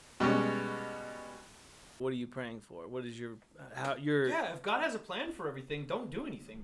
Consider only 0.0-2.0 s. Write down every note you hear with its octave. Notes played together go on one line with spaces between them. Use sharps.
B2 G3 G#3 C#4